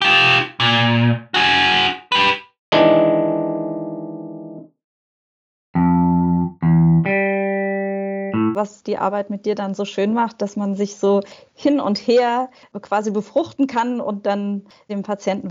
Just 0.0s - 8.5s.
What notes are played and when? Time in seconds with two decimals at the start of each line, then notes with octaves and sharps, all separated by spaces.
0.02 F4 G4
0.60 A#2
1.34 F#4 G#4
2.12 G4 B4
2.72 D#3 E3 G#3 D4
5.75 F2
6.63 E2
7.06 G3
8.34 A2